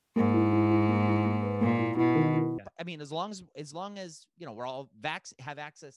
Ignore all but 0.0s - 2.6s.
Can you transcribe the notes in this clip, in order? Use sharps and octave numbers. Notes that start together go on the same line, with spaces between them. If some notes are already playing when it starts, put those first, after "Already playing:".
G#2 A#3
E4
E4
E4
A#3
E4
A#3
B4
A#2 A#3
E4
B2 E4
D#3
E4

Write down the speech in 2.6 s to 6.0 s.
Yeah. I mean, as long as as long as you know we're all vac have access